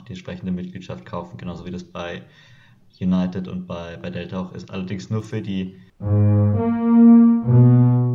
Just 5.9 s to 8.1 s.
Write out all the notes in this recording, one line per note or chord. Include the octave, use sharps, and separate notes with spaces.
G#2
A#3
B2